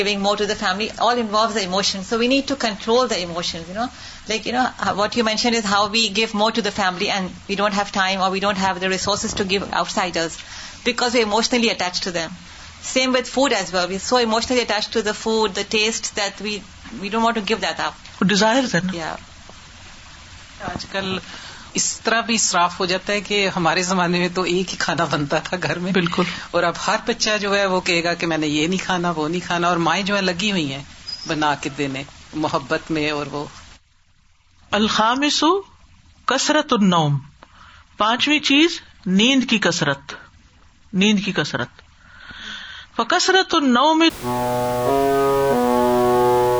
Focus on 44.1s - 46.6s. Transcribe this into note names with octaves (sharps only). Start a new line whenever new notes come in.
B2
C#3
B2